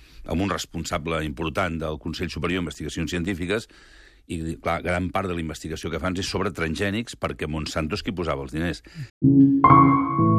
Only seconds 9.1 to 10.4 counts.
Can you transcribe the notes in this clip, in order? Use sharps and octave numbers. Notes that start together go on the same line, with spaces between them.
C#3 E3
C6
C#3 E3 C#6
A2 E3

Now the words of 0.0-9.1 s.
amb un responsable important del Consell Superior d'Investigacions Científiques i, clar, gran part de la investigació que fan és sobre transgènics perquè Monsanto és qui posava els diners.